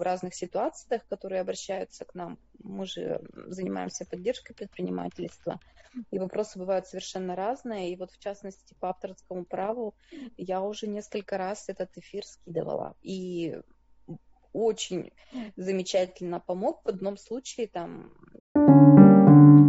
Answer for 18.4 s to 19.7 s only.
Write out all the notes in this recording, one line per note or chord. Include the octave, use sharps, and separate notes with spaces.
D4
D3 C#4
G3 A#3
D3